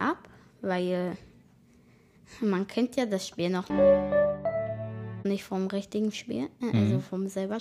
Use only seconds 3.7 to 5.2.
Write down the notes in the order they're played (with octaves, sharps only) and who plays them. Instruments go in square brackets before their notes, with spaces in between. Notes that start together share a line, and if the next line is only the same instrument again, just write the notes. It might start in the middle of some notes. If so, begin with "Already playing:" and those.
Already playing: [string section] D2 D3 G3 D4 F#4
[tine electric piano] C#5
D5
[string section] A2 F#3 A3 [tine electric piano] E5